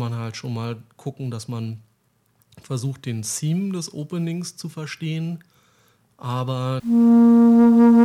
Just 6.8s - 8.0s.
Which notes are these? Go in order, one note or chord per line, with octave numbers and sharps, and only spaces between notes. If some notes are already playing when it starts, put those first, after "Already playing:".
A#3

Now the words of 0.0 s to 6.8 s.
man halt schon mal gucken, dass man versucht, den Theme des Openings zu verstehen, aber